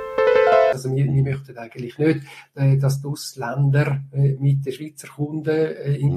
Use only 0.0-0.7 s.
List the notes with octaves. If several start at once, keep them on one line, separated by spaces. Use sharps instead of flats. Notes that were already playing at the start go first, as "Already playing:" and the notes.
Already playing: A4 C5
A4 C5
B4
A4 C5
F5
C5 E5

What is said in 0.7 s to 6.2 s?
Also wir, wir möchten eigentlich nicht, äh, dass die Ausländer äh, mit den Schweizer Kunden äh, in mhm.